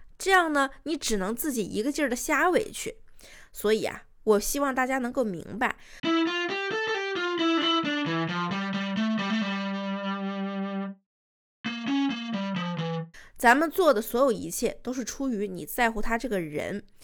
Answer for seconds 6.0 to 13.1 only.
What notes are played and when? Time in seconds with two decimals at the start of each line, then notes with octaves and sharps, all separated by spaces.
6.05 E4
6.27 F4
6.50 G4
6.72 A4
6.88 A4
6.94 G4
7.16 F4
7.39 E4
7.57 D4
7.62 E4
7.85 D4
8.06 E3
8.29 F3
8.51 G3
8.74 G3
8.97 A3
9.19 G3
9.30 A3
9.41 G3
11.66 A#3
11.88 C#4
12.10 A#3
12.33 G3
12.56 F3
12.78 E3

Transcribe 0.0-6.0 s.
这样呢，你只能自己一个劲儿的瞎委屈。所以啊，我希望大家能够明白。